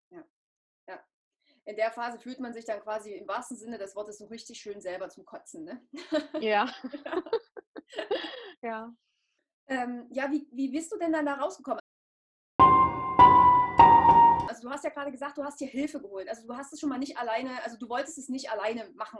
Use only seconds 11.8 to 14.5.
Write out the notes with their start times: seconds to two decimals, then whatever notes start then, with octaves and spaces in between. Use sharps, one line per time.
12.60 C6
13.19 B5
13.79 A#5
14.09 A#5